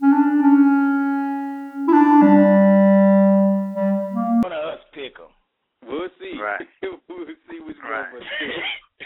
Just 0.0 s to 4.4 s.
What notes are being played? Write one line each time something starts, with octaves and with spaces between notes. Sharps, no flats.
C#4
D4
C#4
E4
D4
G3
G3
A#3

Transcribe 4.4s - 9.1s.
one of us uh, pick 'em. We'll see. Right. we'll see which Right. one of us pick.